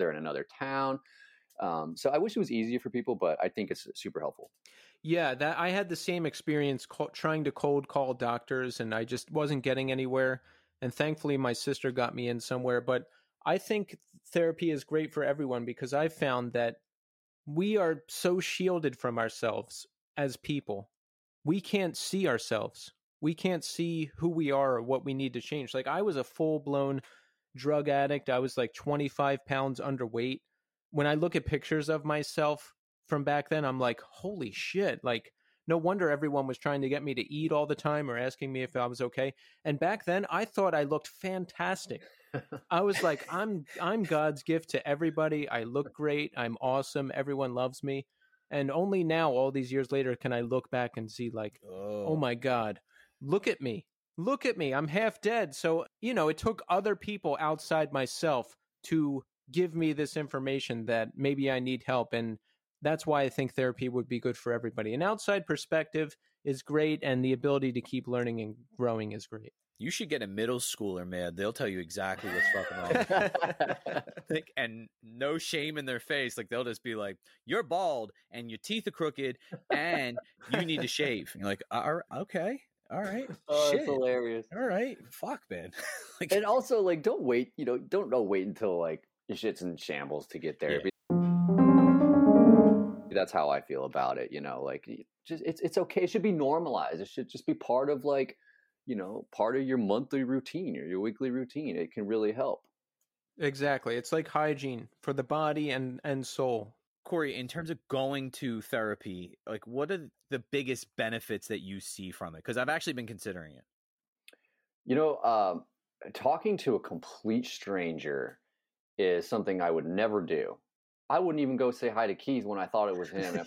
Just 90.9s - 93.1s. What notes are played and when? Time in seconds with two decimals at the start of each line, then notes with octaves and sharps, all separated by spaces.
91.10 F3
91.48 G3
91.58 C4
91.68 C#4
91.78 C4
91.87 C#4
92.00 D4
92.13 C#4
92.26 G#3
92.36 A#3
92.46 A3
92.55 G#3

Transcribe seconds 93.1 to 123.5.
Yeah. That's how I feel about it. You know, like just it's it's okay. It should be normalized. It should just be part of like you know part of your monthly routine or your weekly routine. It can really help. Exactly. It's like hygiene for the body and and soul. Cory, in terms of going to therapy, like what are the biggest benefits that you see from it? Because I've actually been considering it. You know, um, talking to a complete stranger is something I would never do I wouldn't even go say hi to Keith when I thought it was him at